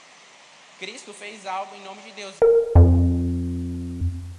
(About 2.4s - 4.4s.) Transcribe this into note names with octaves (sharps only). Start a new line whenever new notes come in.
A#4
F2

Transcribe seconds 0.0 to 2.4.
Cristo fez algo em nome de Deus.